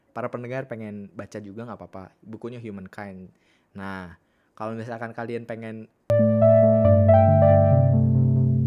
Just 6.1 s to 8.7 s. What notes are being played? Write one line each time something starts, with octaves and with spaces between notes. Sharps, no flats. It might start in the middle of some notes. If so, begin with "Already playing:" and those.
Already playing: A2 D5
A3
A2 E5
A3
G2 D5
G2 E5
G5
D3
D5
G2
C3
A3
C3
C3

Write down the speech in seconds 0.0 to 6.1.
para pendengar pengen baca juga nggak apa-apa. Bukunya Humankind. Nah kalau misalkan kalian pengen